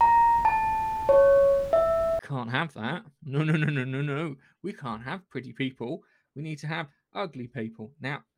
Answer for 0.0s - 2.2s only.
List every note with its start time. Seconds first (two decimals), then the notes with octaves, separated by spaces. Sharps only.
0.01 A#5
0.45 A5
1.09 C#5
1.73 E5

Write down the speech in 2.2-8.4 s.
can't have that. No, no, no, no, no, no. We can't have pretty people. We need to have ugly people. Now,